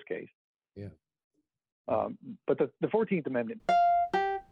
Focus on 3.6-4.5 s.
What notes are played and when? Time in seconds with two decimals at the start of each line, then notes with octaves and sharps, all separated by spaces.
3.69 F5
4.13 G4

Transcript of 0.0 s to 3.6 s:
case. Yeah. Um, but the, the 14th Amendment